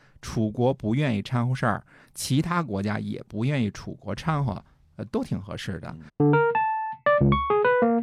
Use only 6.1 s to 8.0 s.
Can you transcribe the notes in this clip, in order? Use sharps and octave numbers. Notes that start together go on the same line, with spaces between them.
D3
A#4
A5
D5
C#2
C#6
G#4
B4
A#3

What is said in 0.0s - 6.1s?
楚国不愿意掺和事儿，其他国家也不愿意楚国掺和，呃，都挺合适的。